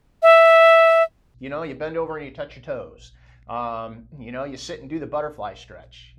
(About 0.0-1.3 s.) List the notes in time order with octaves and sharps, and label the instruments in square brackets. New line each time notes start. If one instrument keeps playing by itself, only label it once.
[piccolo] E5